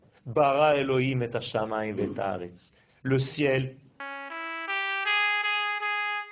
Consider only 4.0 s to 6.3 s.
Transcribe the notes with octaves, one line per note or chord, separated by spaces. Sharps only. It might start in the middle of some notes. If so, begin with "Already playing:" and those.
Already playing: C#4
E4
G4
G#4
G#4
G#4